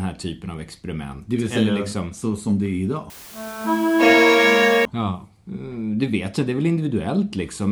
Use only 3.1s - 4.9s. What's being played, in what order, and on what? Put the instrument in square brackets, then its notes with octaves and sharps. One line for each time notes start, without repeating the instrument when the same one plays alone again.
[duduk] A3
E4
[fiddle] A#3 C#5
[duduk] G#3